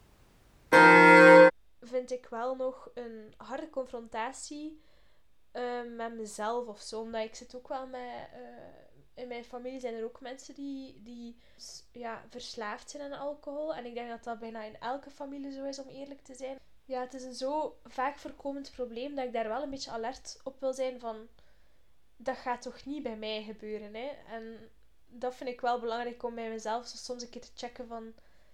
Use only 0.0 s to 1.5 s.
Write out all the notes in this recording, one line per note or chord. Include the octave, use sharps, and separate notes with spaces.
D#3 F3 C4 C5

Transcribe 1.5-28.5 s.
vind ik wel nog een harde confrontatie uh, met mezelf of zo. Omdat ik zit ook wel met. Uh, in mijn familie zijn er ook mensen die, die ja, verslaafd zijn aan alcohol. En ik denk dat dat bijna in elke familie zo is, om eerlijk te zijn. Ja, het is een zo vaak voorkomend probleem dat ik daar wel een beetje alert op wil zijn van... Dat gaat toch niet bij mij gebeuren, hè. En dat vind ik wel belangrijk om bij mezelf soms een keer te checken van